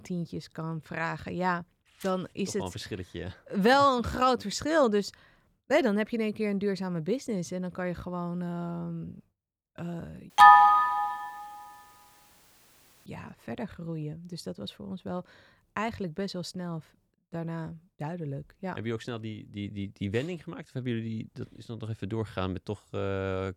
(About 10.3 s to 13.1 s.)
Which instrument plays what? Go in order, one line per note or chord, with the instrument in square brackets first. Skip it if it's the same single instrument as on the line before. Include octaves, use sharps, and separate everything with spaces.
[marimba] G#5 B5 D#6 A6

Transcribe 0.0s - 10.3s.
tientjes kan vragen, ja, dan Toch is wel een het verschilletje. ja. wel een groot verschil. Dus nee, dan heb je in één keer een duurzame business en dan kan je gewoon ehm, eh,